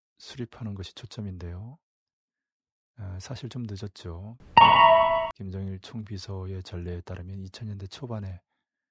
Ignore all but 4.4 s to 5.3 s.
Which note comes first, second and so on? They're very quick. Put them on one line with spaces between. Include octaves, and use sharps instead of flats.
A#5 C#6 B5 E5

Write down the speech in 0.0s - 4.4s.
수립하는 것이 초점인데요. 사실 좀 늦었죠.